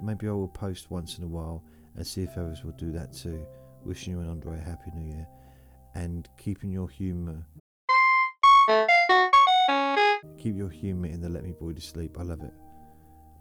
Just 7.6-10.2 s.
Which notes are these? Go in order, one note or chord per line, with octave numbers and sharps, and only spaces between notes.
C6
C#6
A3
F5
F#4
C#6
F#5
C#4
G#4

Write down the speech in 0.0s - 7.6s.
Maybe I will post once in a while and see if others will do that too. Wishing you and Andre a happy New Year, and keeping your humour.